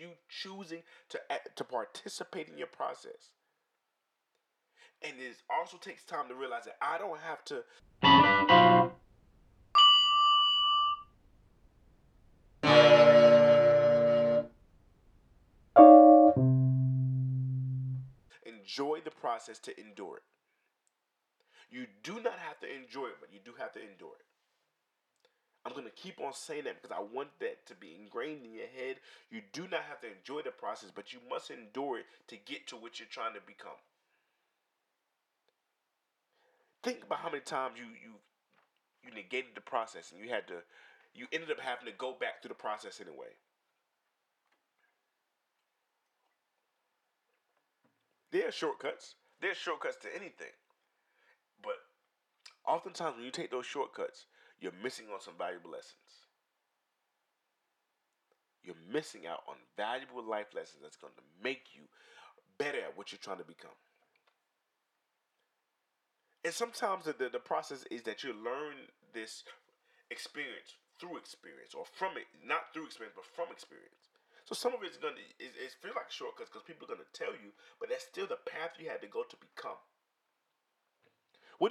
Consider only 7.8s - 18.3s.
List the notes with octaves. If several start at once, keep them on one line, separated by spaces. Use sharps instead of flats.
F2 C#3 A5 B5
D4 B4
B1 F4 F#4 C5 B5
D6 F#7
A#2 D3
D#4 C#5 D5 F5
C3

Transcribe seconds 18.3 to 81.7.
enjoy the process to endure it. You do not have to enjoy it, but you do have to endure it. I'm going to keep on saying that because I want that to be ingrained in your head. You do not have to enjoy the process, but you must endure it to get to what you're trying to become. Think about how many times you you you negated the process and you had to you ended up having to go back through the process anyway. There are shortcuts. There's shortcuts to anything. But oftentimes when you take those shortcuts, you're missing on some valuable lessons. You're missing out on valuable life lessons that's going to make you better at what you're trying to become. And sometimes the, the, the process is that you learn this experience through experience or from it, not through experience, but from experience. So some of it's gonna it, it feels like shortcuts because people are gonna tell you, but that's still the path you had to go to become. What